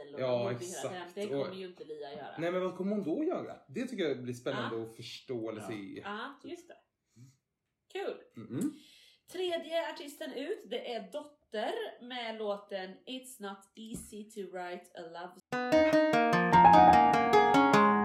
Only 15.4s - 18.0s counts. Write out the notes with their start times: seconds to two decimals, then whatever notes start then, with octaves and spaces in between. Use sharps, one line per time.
15.52 B3
15.72 D#4
15.93 D#4
16.13 A#3
16.33 F3
16.53 F3 A#5
16.65 G#5
16.73 D#4 F#5
16.88 G#5
16.93 A#3
17.13 A#3
17.33 G#4
17.54 C#4
17.73 G#3